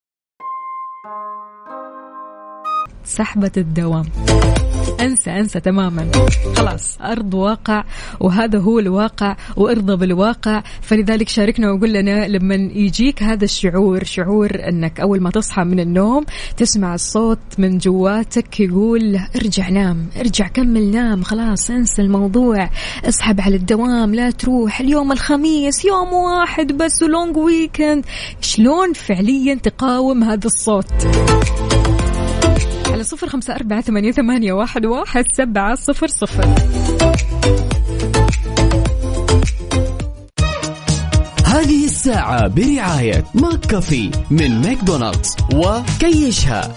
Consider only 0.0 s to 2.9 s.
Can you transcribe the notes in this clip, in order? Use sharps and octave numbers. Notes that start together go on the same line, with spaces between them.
C6
G#3
C4 D#4
D#6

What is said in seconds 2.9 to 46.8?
سحبة الدوام. أنسى أنسى تماما. خلاص أرض واقع وهذا هو الواقع وارضى بالواقع. فلذلك شاركنا وقول لنا لما يجيك هذا الشعور شعور أنك أول ما تصحى من النوم تسمع الصوت من جواتك يقول ارجع نام ارجع كمل نام خلاص أنسى الموضوع. اسحب على الدوام لا تروح. اليوم الخميس يوم واحد بس و long weekend شلون فعليا تقاوم هذا الصوت؟ على صفر خمسة أربعة ثمانية, ثمانية واحد, واحد سبعة صفر صفر. هذه الساعة برعاية McCafé من ماكدونالدز وكيشها.